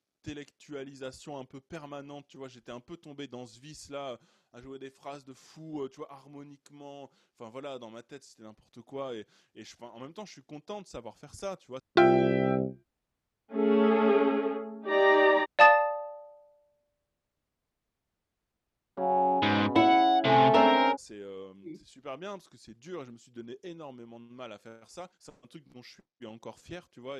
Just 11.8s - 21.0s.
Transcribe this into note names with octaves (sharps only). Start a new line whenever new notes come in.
C2 F4 E5 G5
A3 C#4 G#4 A4
D#4 G4 D5 A#5
D5 F5 A5 D#6 A6 E7
C#3 F#3
G#2 B2 B5
E4 F#5
C3 A3 C#4 G#4
G#3 C4 D4 A#4 E5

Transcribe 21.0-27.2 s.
C'est euh, c'est super bien parce que c'est dur et je me suis donné énormément de mal à faire ça. C'est un truc dont je suis encore fier, tu vois.